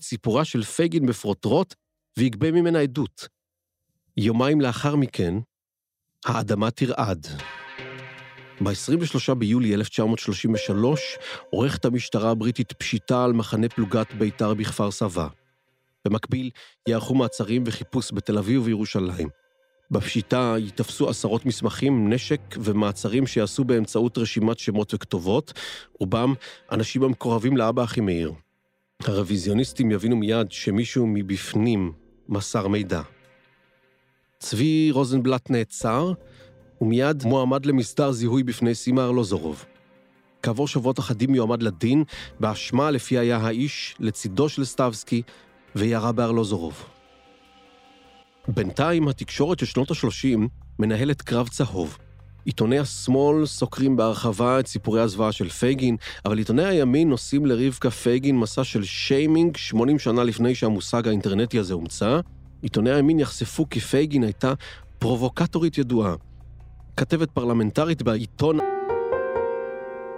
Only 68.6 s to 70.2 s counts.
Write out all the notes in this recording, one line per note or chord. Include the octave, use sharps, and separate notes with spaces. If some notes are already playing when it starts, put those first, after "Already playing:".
Already playing: F#4 G4
A#4
C5
A#4